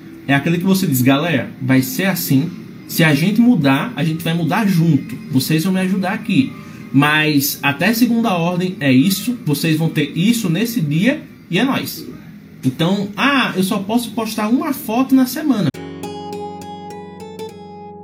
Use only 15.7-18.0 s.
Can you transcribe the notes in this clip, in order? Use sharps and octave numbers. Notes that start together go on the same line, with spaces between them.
F#2 E3 G#3 F#4
G#4
G#4
G#4
B4
A4
A4
G#4